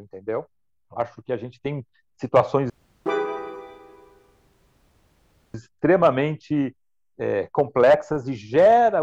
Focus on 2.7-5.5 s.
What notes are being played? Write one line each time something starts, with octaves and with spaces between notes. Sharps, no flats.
E4 G4 G#4 B4 B5 D6